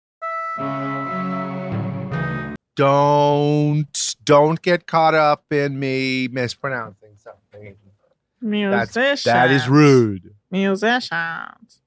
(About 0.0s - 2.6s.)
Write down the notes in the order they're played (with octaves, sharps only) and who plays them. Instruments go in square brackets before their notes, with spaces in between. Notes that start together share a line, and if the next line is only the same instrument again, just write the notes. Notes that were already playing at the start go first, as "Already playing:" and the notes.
[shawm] E5
[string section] C#3 G#3 [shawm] E5
[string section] C#3 F#3
[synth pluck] A2 D3 G3
[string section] D2 [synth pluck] C#3 E3 [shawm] D#4